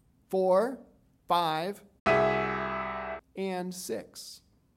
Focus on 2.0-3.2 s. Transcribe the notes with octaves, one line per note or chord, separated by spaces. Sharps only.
C2 C3 F#4 G#4 E5 D#7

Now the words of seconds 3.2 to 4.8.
and 6.